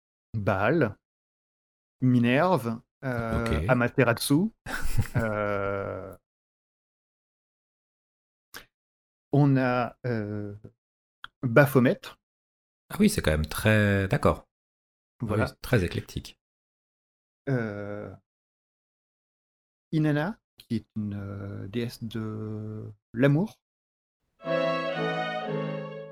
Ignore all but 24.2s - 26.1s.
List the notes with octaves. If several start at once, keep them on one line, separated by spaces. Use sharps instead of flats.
E3 C4 C#5 E5
E3 A3 C#4 D#5 F#5
D#3 G#3 C4 A4 C#5